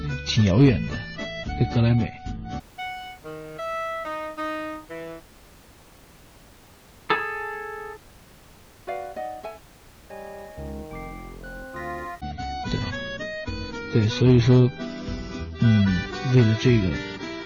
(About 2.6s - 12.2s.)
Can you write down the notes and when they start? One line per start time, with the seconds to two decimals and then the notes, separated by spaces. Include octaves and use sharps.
2.79 F#5
3.25 D#3
3.59 E5
4.05 D#4
4.38 D#4
4.90 E3
7.10 G#4 A4
8.87 F#4 B4 D5 F5
9.16 D#4 D5 D#5 F#5
9.43 A4 E5 G#5
10.10 G3 C#5 D#5 G#5
10.57 C#2 D#3
10.91 F1 G5 D6 C7
11.44 C4 F#6
11.74 D2 F4 D#6 A#6 B6